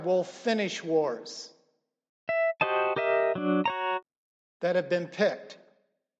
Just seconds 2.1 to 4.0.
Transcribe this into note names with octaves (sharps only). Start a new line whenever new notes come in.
E5
F#4 G4 C5 D#5 A5
G4 A#4 D#5 E5
F#3 D4
F#4 C#5 A#5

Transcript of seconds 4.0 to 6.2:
that have been picked